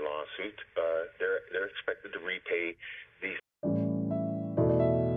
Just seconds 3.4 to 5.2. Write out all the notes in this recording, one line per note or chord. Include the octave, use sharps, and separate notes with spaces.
A2 E3 G3 C#4 E4 D5
E5
E2 B2 A3 E4 D5
D5
E5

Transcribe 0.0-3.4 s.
lawsuit, uh, they're they're expected to repay these